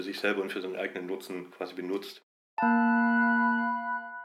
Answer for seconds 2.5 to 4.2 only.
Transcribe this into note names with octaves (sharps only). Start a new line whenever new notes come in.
A#3 F5 A5 B5 F#6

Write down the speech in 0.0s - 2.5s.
sich selber und für seinen eigenen Nutzen quasi benutzt.